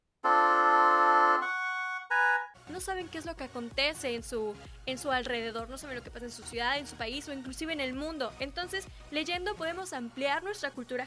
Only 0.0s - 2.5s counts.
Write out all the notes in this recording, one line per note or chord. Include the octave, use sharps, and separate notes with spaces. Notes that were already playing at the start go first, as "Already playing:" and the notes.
C4 D4 F4 A4
F#5 C#6
B4 G#5 A#5